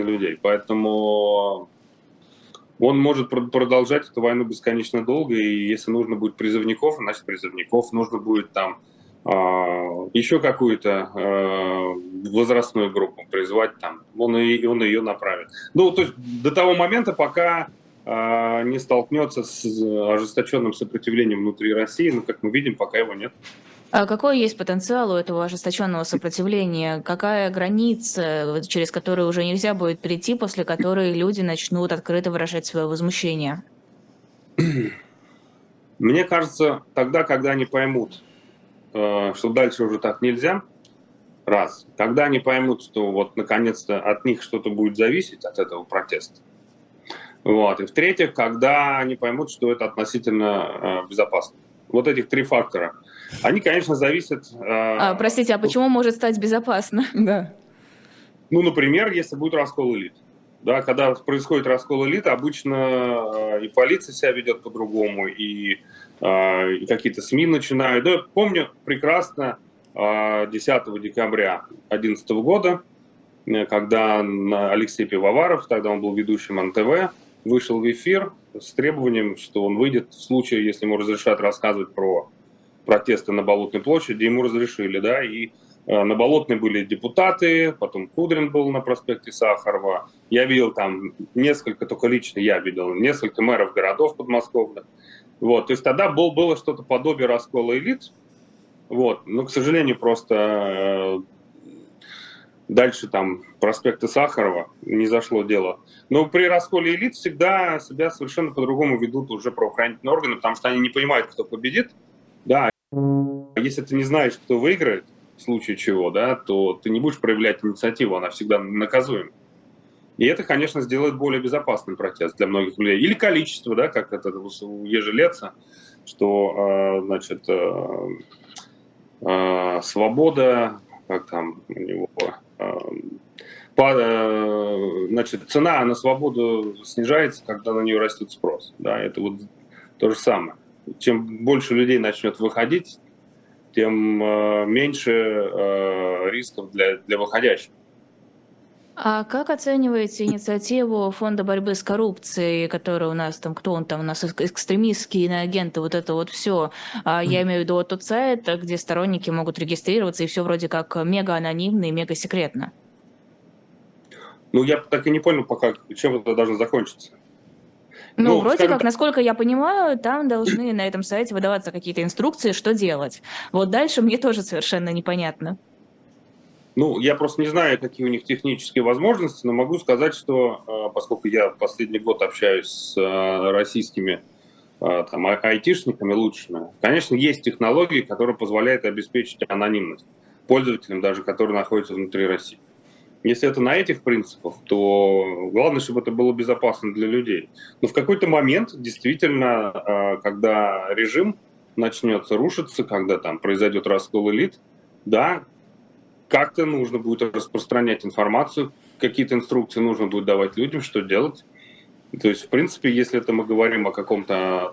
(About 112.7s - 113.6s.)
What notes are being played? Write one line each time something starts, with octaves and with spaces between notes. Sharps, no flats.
C#3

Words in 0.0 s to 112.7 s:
людей. Поэтому он может продолжать эту войну бесконечно долго, и если нужно будет призывников, значит призывников, нужно будет там а, еще какую-то а, возрастную группу призвать там, он, и, он ее направит. Ну, то есть до того момента, пока не столкнется с ожесточенным сопротивлением внутри России, ну, как мы видим, пока его нет. А какой есть потенциал у этого ожесточенного сопротивления? Какая граница, через которую уже нельзя будет перейти, после которой люди начнут открыто выражать свое возмущение? Мне кажется, тогда, когда они поймут, Э, что дальше уже так нельзя, раз. Когда они поймут, что вот наконец-то от них что-то будет зависеть, от этого протеста. Вот. И в-третьих, когда они поймут, что это относительно э, безопасно. Вот этих три фактора. Они, конечно, зависят... Э, а, простите, а почему может стать безопасно? Да. Ну, например, если будет раскол элит. Да, когда происходит раскол элит, обычно э, и полиция себя ведет по-другому, и а, и какие-то СМИ начинают. Да, помню прекрасно 10 а, декабря 2011 года, э, когда Алексей Пивоваров, тогда он был ведущим НТВ, вышел в эфир с требованием, что он выйдет в случае, если ему разрешат рассказывать про протесты на Болотной площади, ему разрешили, да, и э, на Болотной были депутаты, потом Кудрин был на проспекте Сахарова. Я видел там несколько, только лично я видел, несколько мэров городов подмосковных. Вот, то есть тогда был, было что-то подобие раскола элит, вот, но, к сожалению, просто э, дальше там проспекта Сахарова не зашло дело. Но при расколе элит всегда себя совершенно по-другому ведут уже правоохранительные органы, потому что они не понимают, кто победит. Да, а